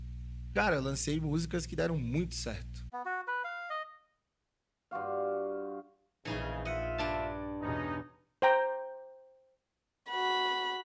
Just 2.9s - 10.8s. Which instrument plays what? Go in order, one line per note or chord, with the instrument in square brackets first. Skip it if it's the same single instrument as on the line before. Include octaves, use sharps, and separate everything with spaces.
[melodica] B3
F#4
B4
F5
D#5
[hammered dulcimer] G2 F4 F#4 F5
[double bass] A#1 [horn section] C#3 [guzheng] E3 D#4 G#4
[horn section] F4 E5 [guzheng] D#5 F#5
[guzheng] G2 D4 A5
[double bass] E2 B2 [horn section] B3 C#4 D#4
[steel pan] C5 G5 A#5
[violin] F#4 B5